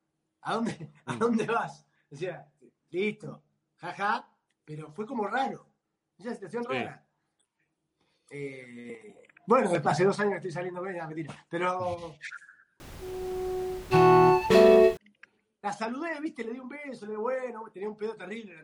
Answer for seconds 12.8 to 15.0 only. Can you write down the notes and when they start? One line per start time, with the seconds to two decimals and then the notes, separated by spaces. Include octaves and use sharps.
13.01 F#4
13.92 B2 E3 F#4 A5
14.50 G3 A3 B3 F#4 A4 E5